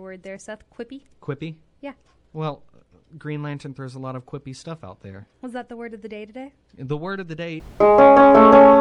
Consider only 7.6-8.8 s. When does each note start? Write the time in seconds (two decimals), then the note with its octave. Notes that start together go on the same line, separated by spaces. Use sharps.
7.80 G#3
7.98 C#4
8.16 C#4
8.35 A3
8.52 C#4